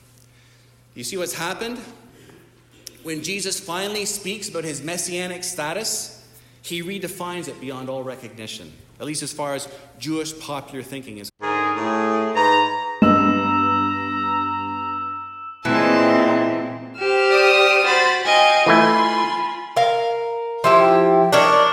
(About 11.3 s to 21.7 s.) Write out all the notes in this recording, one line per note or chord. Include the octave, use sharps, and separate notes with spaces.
G#2 D3 G#4 A#4
A2 A3 G#4
G#2 B4 A#5
G2 G#3 B3 A#5 E6 E7
A#2 E3 G#3 C4 A5
G4 C5 F6 E7
D5 D#6
F#4 C5 B5 A6
D#5 F5 G5 G#5
E3 A3 E4 F4 G#5 B5 C6
A#4 F5
F3 E4 G4
D4 D#4 A#4 C#5